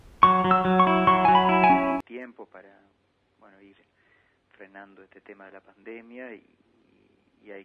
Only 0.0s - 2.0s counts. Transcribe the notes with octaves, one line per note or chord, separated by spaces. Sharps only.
F#3 C#6
F#3
E6
F#3
C#6
E4
F#3 C#6
F#3 G#5
B5
E4
G#5
C#4